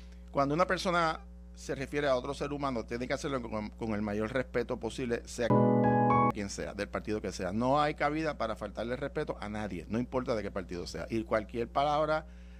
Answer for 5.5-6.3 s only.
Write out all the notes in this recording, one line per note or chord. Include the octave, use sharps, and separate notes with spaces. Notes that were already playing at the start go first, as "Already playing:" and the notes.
Already playing: B2 G#3 D4 B5
G#5
C#6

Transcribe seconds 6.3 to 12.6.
quien sea, del partido que sea. No hay cabida para faltarle respeto a nadie, no importa de qué partido sea. Y cualquier palabra